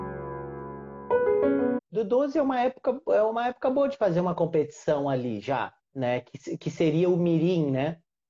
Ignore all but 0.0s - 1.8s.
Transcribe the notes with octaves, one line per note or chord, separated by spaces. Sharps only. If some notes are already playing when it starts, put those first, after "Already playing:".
Already playing: C#2 C#3 F#3
B4
G#4
C#4
B3